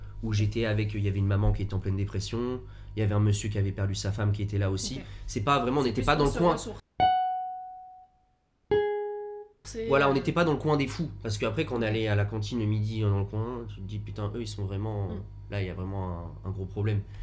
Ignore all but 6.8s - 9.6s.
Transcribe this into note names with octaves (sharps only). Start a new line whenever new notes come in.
F#5
G#4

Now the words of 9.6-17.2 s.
voilà, on euh, n'était pas dans le coin des fous. Parce qu'après, quand on allait à la cantine le midi dans le coin, tu te dis putain, eux ils sont vraiment. Mm. Là, il y a vraiment un, un gros problème.